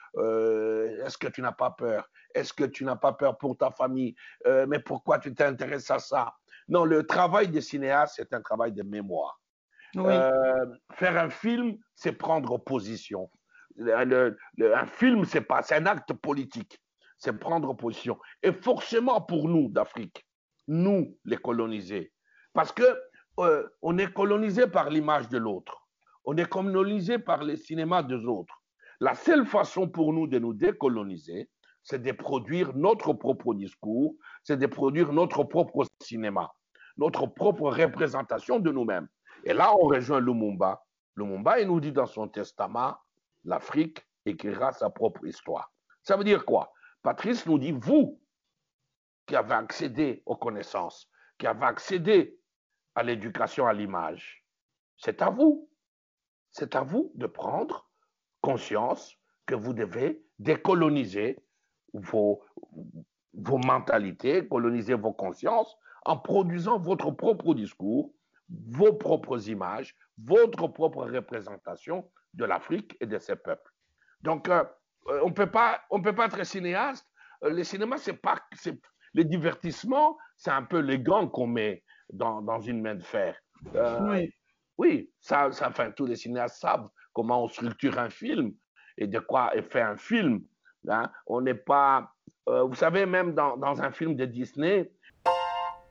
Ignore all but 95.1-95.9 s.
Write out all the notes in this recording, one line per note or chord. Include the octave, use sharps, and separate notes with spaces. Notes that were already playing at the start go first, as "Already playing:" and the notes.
C5 F5 A5 A#5 C6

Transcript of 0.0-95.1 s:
Euh, Est-ce que tu n'as pas peur? Est-ce que tu n'as pas peur pour ta famille? Mais pourquoi tu t'intéresses à ça? Non, le travail des cinéastes, c'est un travail de mémoire. Oui. Faire un film, c'est prendre position. Le, le, un film, c'est pas, c'est un acte politique c'est prendre position. Et forcément pour nous d'Afrique, nous les colonisés, parce que euh, on est colonisé par l'image de l'autre, on est colonisé par les cinémas des autres. La seule façon pour nous de nous décoloniser, c'est de produire notre propre discours, c'est de produire notre propre cinéma, notre propre représentation de nous-mêmes. Et là, on rejoint Lumumba. Lumumba, il nous dit dans son testament, l'Afrique écrira sa propre histoire. Ça veut dire quoi? Patrice nous dit, vous qui avez accédé aux connaissances, qui avez accédé à l'éducation à l'image, c'est à vous. C'est à vous de prendre conscience que vous devez décoloniser vos, mentalités, coloniser vos consciences en produisant votre propre discours, vos propres images, votre propre représentation de l'Afrique et de ses peuples. Donc, euh, on peut pas, on peut pas être cinéaste. Euh, le cinéma, c'est pas, c'est les divertissements, c'est un peu les gants qu'on met dans, dans une main de fer. Euh, oui. Oui, ça, ça, enfin, tous les cinéastes savent comment on structure un film et de quoi est fait un film. Hein. On n'est pas, euh, vous savez, même dans, dans un film de Disney